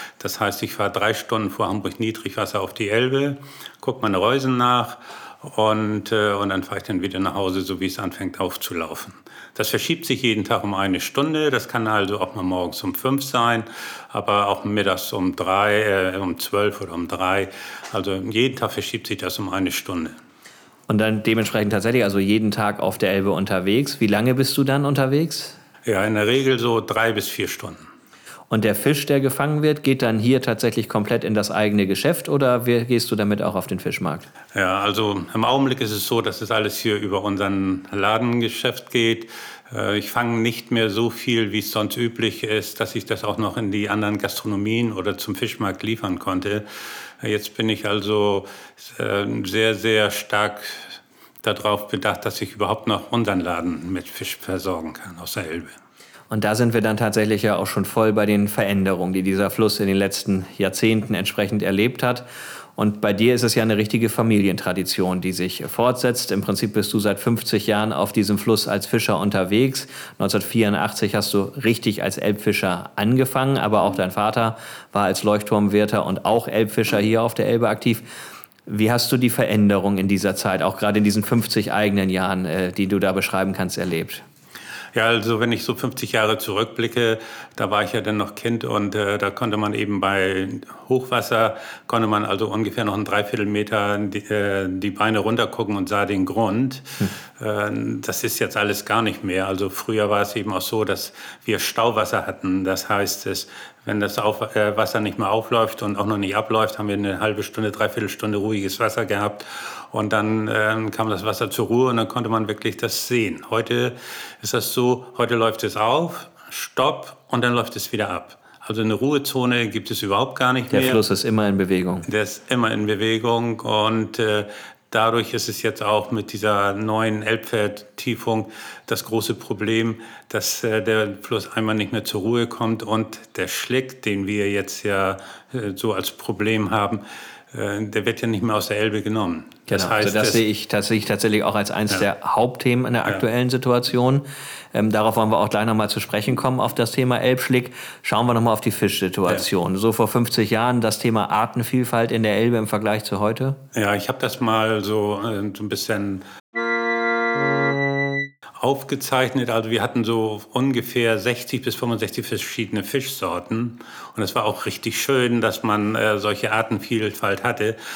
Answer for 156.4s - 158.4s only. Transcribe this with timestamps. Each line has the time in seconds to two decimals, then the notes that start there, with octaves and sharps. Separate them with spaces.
156.55 A#3 F4 F5 B6
157.36 C#3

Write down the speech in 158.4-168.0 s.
aufgezeichnet. Also wir hatten so ungefähr 60 bis 65 verschiedene Fischsorten. Und es war auch richtig schön, dass man äh, solche Artenvielfalt hatte.